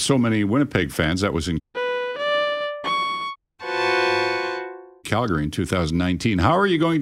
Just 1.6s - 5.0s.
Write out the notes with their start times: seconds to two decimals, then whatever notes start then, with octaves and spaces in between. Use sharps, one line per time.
1.75 B4
2.18 D5
2.85 C#6
3.63 F4 F#4 B4 C5 A5 C#6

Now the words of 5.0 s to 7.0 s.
Calgary in 2019. How are you going